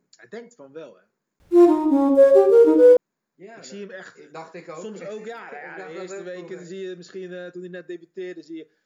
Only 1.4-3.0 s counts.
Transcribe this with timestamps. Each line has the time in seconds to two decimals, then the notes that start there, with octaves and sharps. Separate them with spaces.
1.52 F4
1.68 D#4
1.90 C#4
2.16 C#5
2.35 G4
2.51 A#4
2.66 D#4
2.77 B4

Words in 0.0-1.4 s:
Hij denkt van wel, hè.